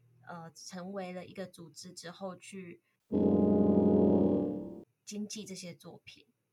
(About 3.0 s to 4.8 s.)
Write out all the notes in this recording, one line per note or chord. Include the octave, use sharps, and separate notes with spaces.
D1 F#2 A#2 G3 G#3